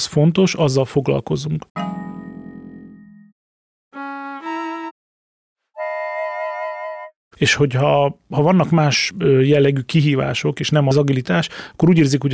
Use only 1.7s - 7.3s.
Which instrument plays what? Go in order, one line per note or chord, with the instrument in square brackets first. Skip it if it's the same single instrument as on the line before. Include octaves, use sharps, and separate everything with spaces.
[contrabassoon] F1 [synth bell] E3 G#3 A#6 [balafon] F#3 F5 G#5
[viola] C#4
E4 A#5
[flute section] D#5 F5 A5 B5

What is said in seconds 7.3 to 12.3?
És hogyha ha vannak más jellegű kihívások, és nem az agilitás, akkor úgy érzik, hogy